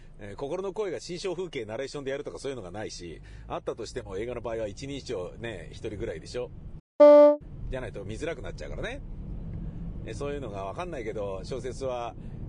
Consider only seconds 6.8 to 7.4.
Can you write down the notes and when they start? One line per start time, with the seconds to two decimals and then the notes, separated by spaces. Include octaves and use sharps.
7.00 D4